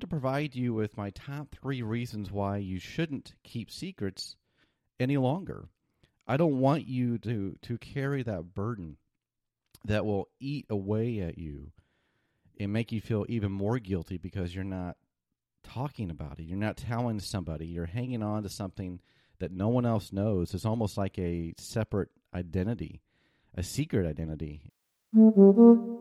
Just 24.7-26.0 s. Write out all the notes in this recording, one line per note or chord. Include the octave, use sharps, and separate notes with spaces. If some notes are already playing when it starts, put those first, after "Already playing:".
A3
G3
A#3